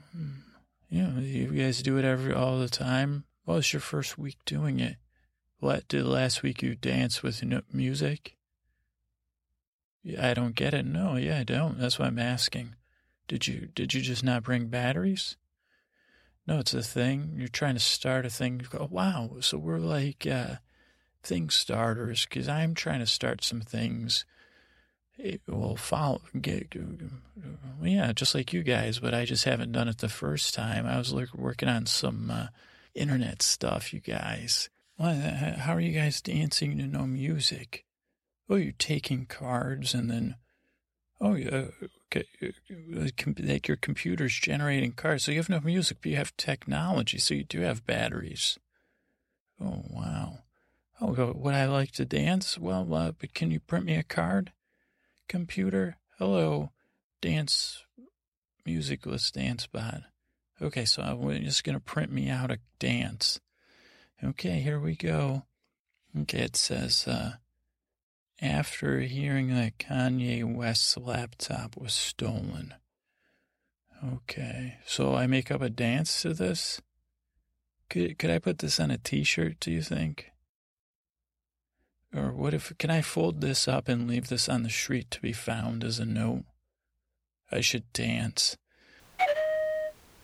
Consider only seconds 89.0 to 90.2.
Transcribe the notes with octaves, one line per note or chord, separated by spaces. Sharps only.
F#5
D5
D#5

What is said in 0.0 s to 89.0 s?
hmm. you know, you guys do it every, all the time. Well, it's your first week doing it. What did last week you dance with music? I don't get it. No, yeah, I don't. That's why I'm asking. Did you did you just not bring batteries? No, it's a thing. You're trying to start a thing. Go, wow. So we're like uh, thing starters because I'm trying to start some things. It will follow. Get, yeah, just like you guys, but I just haven't done it the first time. I was like, working on some uh, internet stuff, you guys. What, how are you guys dancing to no music? Oh, you're taking cards and then, oh, yeah, okay, like your computer's generating cards. So you have no music, but you have technology. So you do have batteries. Oh, wow. Oh, would I like to dance? Well, uh, but can you print me a card? Computer, hello, dance, musicless dance bot. Okay, so I'm just going to print me out a dance. Okay, here we go. Okay, it says, uh, after hearing that Kanye West's laptop was stolen. Okay, so I make up a dance to this? Could, could I put this on a t shirt, do you think? Or what if, can I fold this up and leave this on the street to be found as a note? I should dance.